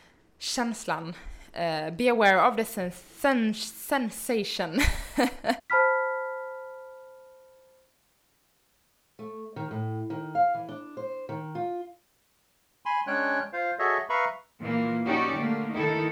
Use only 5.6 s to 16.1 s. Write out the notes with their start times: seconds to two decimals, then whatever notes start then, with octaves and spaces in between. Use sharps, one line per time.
5.70 C5 A5 B5 F6 B6
9.19 A3
9.56 D#3
9.71 A2
10.10 D#3
10.35 F5
10.55 E3
10.69 D4
10.97 C5
11.29 D#3
11.55 F4
12.86 G#5 B5 C6
13.07 G#3 C#4 D4 C#5 G5 F#6
13.53 F4 C5 F5
13.79 F#4 G#4 A4 C#5 D#5 E5
14.09 B4 E5 F5 A#5 B5 C#6
14.60 A#2 E3 A#3
15.05 C#4 D#4 F#4 G4 C#5 D5
15.36 D3 A3 A#3
15.71 D#3 D#4 E4 A4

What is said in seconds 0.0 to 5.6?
känslan. Uh, be aware of the sen sen sensation.